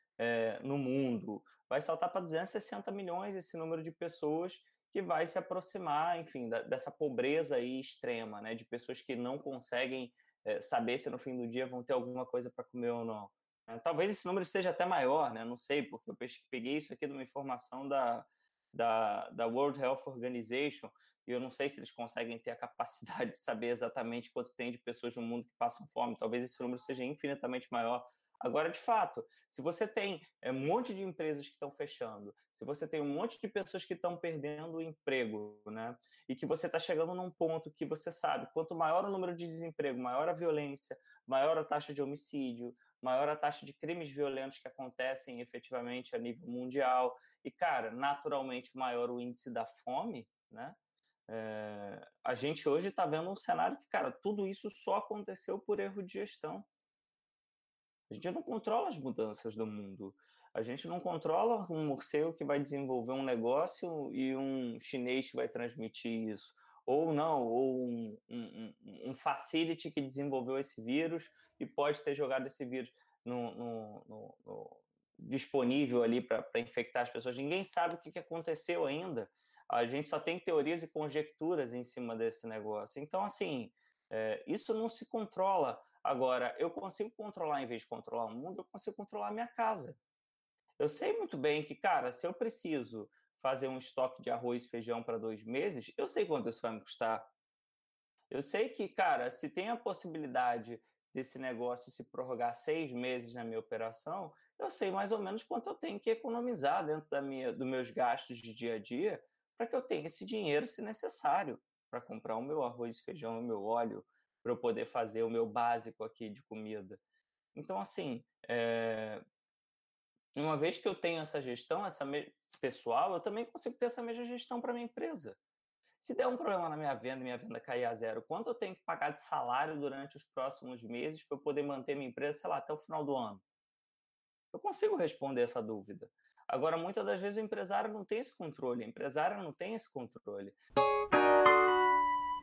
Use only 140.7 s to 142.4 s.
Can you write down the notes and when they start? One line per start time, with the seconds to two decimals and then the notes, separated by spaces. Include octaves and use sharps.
140.77 G#4 C#5
141.13 D4 D#4 F#4 A#4 G#5
141.46 A4 C6 D#6
141.68 B5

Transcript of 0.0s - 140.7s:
é, no mundo. Vai saltar para 260 milhões esse número de pessoas que vai se aproximar, enfim, da, dessa pobreza aí extrema, né, de pessoas que não conseguem é, saber se no fim do dia vão ter alguma coisa para comer ou não. É, talvez esse número seja até maior, né? Não sei, porque eu peguei isso aqui de uma informação da, da, da World Health Organization e eu não sei se eles conseguem ter a capacidade de saber exatamente quanto tem de pessoas no mundo que passam fome. Talvez esse número seja infinitamente maior. Agora, de fato, se você tem é, um monte de empresas que estão fechando, se você tem um monte de pessoas que estão perdendo o emprego, né, e que você está chegando num ponto que você sabe, quanto maior o número de desemprego, maior a violência, maior a taxa de homicídio, maior a taxa de crimes violentos que acontecem efetivamente a nível mundial, e, cara, naturalmente maior o índice da fome, né, é, a gente hoje está vendo um cenário que, cara, tudo isso só aconteceu por erro de gestão. A gente não controla as mudanças do mundo. A gente não controla um morcego que vai desenvolver um negócio e um chinês que vai transmitir isso. Ou não, ou um, um, um facility que desenvolveu esse vírus e pode ter jogado esse vírus no, no, no, no disponível ali para infectar as pessoas. Ninguém sabe o que, que aconteceu ainda. A gente só tem teorias e conjecturas em cima desse negócio. Então, assim, é, isso não se controla. Agora, eu consigo controlar, em vez de controlar o mundo, eu consigo controlar a minha casa. Eu sei muito bem que, cara, se eu preciso fazer um estoque de arroz e feijão para dois meses, eu sei quanto isso vai me custar. Eu sei que, cara, se tem a possibilidade desse negócio se prorrogar seis meses na minha operação, eu sei mais ou menos quanto eu tenho que economizar dentro da minha, dos meus gastos de dia a dia para que eu tenha esse dinheiro, se necessário para comprar o meu arroz, feijão, o meu óleo, para eu poder fazer o meu básico aqui de comida. Então, assim, é... uma vez que eu tenho essa gestão, essa me... pessoal, eu também consigo ter essa mesma gestão para minha empresa. Se der um problema na minha venda e minha venda cair a zero, quanto eu tenho que pagar de salário durante os próximos meses para eu poder manter minha empresa, sei lá, até o final do ano? Eu consigo responder essa dúvida. Agora, muitas das vezes o empresário não tem esse controle, a empresária não tem esse controle.